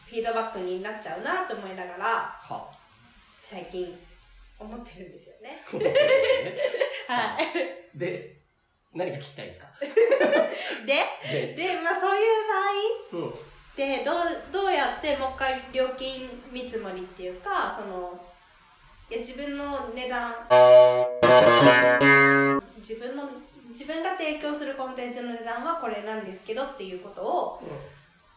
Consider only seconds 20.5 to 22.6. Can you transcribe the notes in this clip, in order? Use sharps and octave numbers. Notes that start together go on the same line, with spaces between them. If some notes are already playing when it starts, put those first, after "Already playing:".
Already playing: B2
A#2
B2
G#2
A#2
C#3
B2
B2
C#3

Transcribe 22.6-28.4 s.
自分の、自分が提供するコンテンツの値段はこれなんですけどっていうことを、